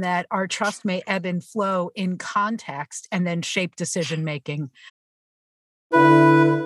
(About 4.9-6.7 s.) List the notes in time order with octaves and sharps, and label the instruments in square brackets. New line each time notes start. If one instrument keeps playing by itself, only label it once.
[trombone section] D3 E4 [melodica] B4